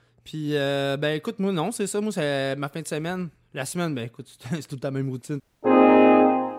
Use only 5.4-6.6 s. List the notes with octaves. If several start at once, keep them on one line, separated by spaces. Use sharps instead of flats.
A#2 C4 D#4 G#4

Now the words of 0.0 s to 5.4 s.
Puis, euh, ben, écoute, moi, non, c'est ça. Moi, c'est ma fin de semaine. La semaine, ben, écoute, c'est toute la même routine.